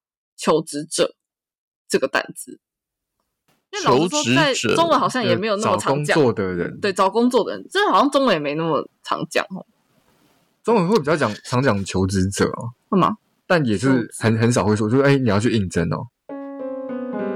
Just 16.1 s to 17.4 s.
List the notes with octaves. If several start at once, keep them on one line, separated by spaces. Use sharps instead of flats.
C#4
C4
B3
G#3
G3